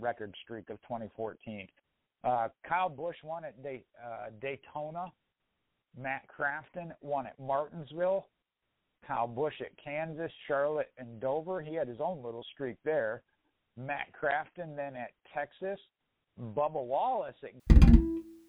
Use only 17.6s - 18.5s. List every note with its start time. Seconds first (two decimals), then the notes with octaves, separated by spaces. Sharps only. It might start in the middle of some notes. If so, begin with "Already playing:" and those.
17.70 C#4
17.76 D4
17.82 C4
17.87 A#3
17.93 E4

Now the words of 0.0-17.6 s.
record streak of 2014. Uh, Kyle Busch won at Day, uh, Daytona. Matt Crafton won at Martinsville. Kyle Busch at Kansas, Charlotte, and Dover. He had his own little streak there. Matt Crafton then at Texas, hmm. Bubba Wallace at